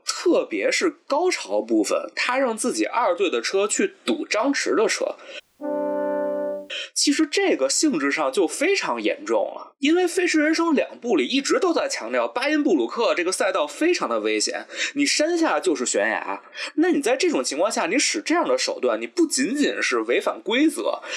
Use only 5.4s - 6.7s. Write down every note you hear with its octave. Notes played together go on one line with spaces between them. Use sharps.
G3 C4 D4